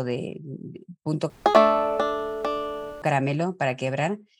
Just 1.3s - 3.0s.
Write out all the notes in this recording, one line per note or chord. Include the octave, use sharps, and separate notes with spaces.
G#4
A3 D4 A4
D4
D4